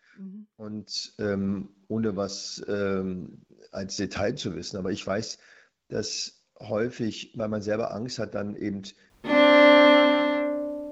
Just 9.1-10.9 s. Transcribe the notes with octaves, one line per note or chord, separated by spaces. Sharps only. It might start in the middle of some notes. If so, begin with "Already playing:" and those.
C4 D4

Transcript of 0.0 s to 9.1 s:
Mhm. Und ähm, ohne was ähm, als Detail zu wissen. Aber ich weiß, dass häufig, weil man selber Angst hat, dann eben